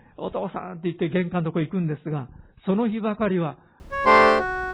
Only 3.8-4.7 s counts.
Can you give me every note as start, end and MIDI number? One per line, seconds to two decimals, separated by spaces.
3.91 4.04 73
4.06 4.38 57
4.06 4.38 62
4.06 4.38 67
4.06 4.38 72
4.06 4.38 84
4.39 4.71 66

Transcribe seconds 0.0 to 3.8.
お父さんって言って玄関のとこ行くんですが、その日ばかりは、